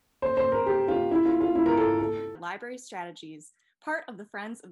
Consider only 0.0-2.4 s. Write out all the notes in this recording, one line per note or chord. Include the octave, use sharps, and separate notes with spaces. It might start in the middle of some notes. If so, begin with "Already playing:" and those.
C5
C5
A#4
G4
F4
E4
F4
F4
E4
A#4
A4
A4